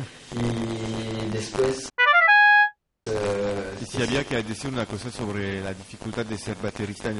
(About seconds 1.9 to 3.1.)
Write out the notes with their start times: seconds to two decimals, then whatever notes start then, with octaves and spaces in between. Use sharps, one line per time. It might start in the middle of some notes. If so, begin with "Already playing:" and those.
1.99 B4
2.06 D5
2.13 F5
2.21 E5
2.28 G#5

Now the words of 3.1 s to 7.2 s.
eh, Y si había que decir una cosa sobre la dificultad de ser baterista en